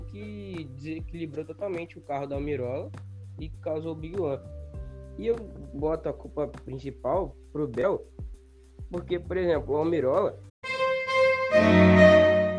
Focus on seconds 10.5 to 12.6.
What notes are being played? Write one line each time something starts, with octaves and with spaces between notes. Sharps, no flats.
C5
C5
F#2 F#3 A3 D#4 D#5
D#5